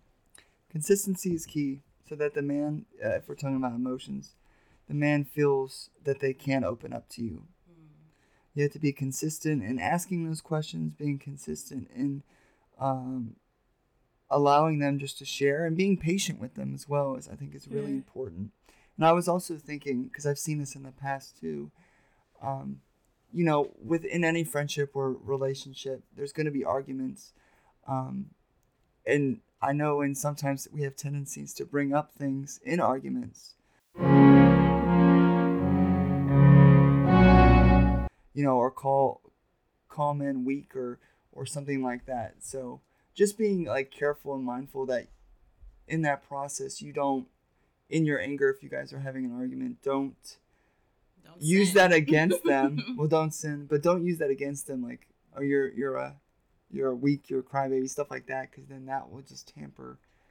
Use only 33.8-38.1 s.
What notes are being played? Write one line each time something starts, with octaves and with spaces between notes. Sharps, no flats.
C#2 C#3 F3 A#3 C#4
F3 A#3 C#4
F2 C#3 F#3
C#2 C#3 F3
B1 A#2 F#3 C#4 F#4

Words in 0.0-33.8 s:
Consistency is key so that the man, uh, if we're talking about emotions, the man feels that they can open up to you. You have to be consistent in asking those questions, being consistent in um, allowing them just to share and being patient with them as well is I think is really Mm. important. And I was also thinking because I've seen this in the past too. Um, you know, within any friendship or relationship, there's going to be arguments, um, and I know, and sometimes we have tendencies to bring up things in arguments,